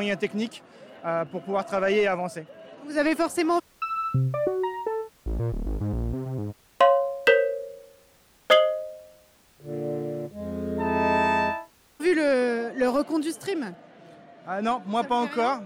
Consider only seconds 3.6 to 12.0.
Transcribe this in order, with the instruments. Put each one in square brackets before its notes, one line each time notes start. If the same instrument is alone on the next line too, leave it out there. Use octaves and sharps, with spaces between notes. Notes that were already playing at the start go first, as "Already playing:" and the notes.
[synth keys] E6
C3
D5
F#4
A#5
A4
[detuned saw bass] A1
A#2
D1
G#1
G#2
A#1
C3
C3
G#2
[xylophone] C#5 F5 C6
A#4 C5 C#5 G6 B6 E7
C5 D#5 D#6 C7 F#7 G7
[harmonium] A#2 D3
F2 G#3
[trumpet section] D#4 E4 A5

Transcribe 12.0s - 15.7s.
vu le, le reconduit stream? Ah non, moi pas encore.